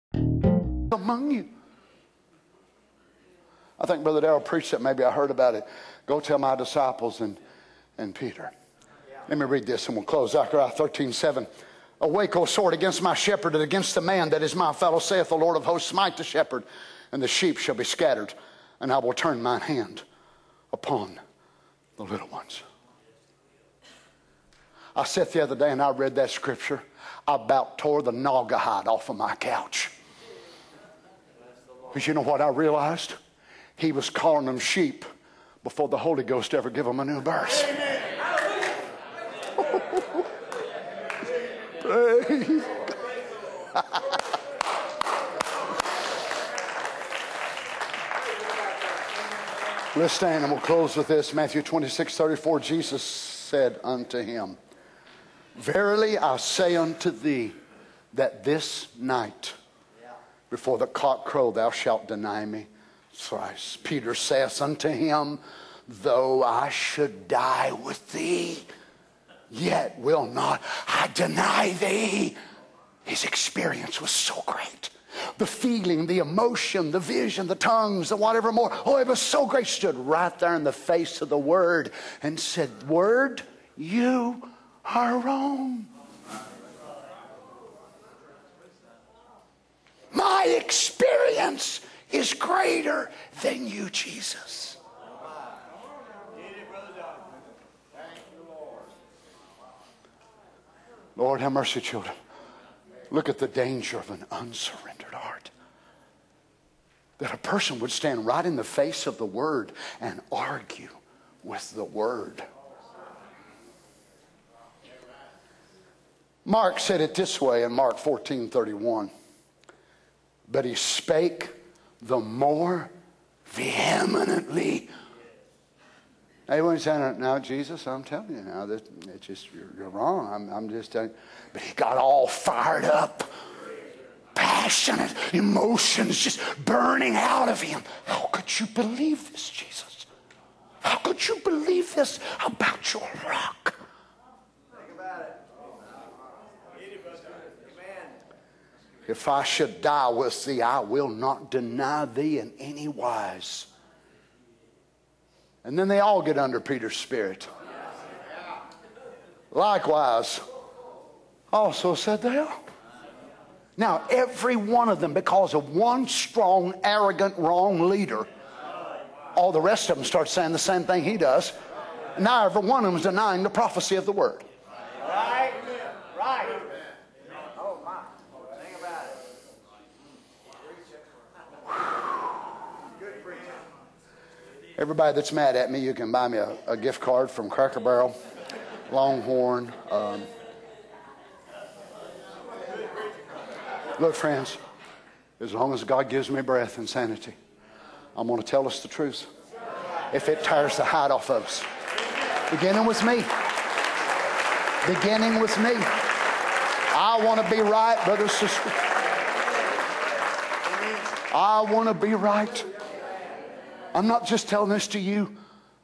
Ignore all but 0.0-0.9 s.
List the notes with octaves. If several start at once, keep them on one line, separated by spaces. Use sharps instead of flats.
D#1
A2 F3 G3
B1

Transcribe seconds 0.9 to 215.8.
among you. I think Brother Darrell preached that. Maybe I heard about it. Go tell my disciples and, and Peter. Let me read this and we'll close. Zechariah 13, 7. Awake, O sword, against my shepherd and against the man that is my fellow, saith the Lord of hosts. Smite the shepherd, and the sheep shall be scattered, and I will turn mine hand upon the little ones. I sat the other day and I read that scripture. I about tore the Naugahyde off of my couch. Because you know what I realized? He was calling them sheep before the Holy Ghost ever gave them a new birth. Let's stand and we'll close with this. Matthew 26, 34. Jesus said unto him, Verily I say unto thee that this night, before the cock crow, thou shalt deny me thrice. Peter saith unto him, Though I should die with thee, yet will not I deny thee. His experience was so great. The feeling, the emotion, the vision, the tongues, the whatever more. Oh, it was so great. Stood right there in the face of the Word and said, Word, you are wrong. My experience is greater than you, Jesus. Lord, have mercy, children. Look at the danger of an unsurrendered heart. That a person would stand right in the face of the word and argue with the word. Mark said it this way in Mark 14 31. But he spake the more vehemently. Everyone's saying, now, Jesus, I'm telling you now, that it's just, you're, you're wrong. I'm, I'm just telling you. But he got all fired up, passionate, emotions just burning out of him. How could you believe this, Jesus? How could you believe this about your rock? Think about it. If I should die with thee, I will not deny thee in any wise. And then they all get under Peter's spirit. Likewise, also said they Now, every one of them, because of one strong, arrogant, wrong leader, all the rest of them start saying the same thing he does. Now, every one of them is denying the prophecy of the word. Right, right. Everybody that's mad at me, you can buy me a, a gift card from Cracker Barrel, Longhorn. Um, look, friends, as long as God gives me breath and sanity, I'm going to tell us the truth. If it tears the hide off of us, beginning with me, beginning with me. I want to be right, brothers, sisters. I want to be right. I'm not just telling this to you,